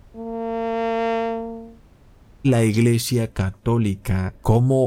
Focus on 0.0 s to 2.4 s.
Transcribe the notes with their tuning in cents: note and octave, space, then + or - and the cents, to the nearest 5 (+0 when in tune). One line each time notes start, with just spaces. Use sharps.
A#3 -35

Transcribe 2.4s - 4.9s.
la iglesia católica como